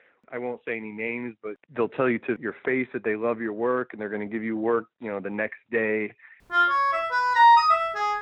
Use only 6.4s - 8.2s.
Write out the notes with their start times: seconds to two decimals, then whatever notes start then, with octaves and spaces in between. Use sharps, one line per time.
6.51 F4
6.69 C#5
6.93 E5
7.11 B4
7.35 A#5
7.57 D#6
7.70 E5
7.95 G#4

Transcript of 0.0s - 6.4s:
I won't say any names, but they'll tell you to your face that they love your work and they're going to give you work, you know, the next day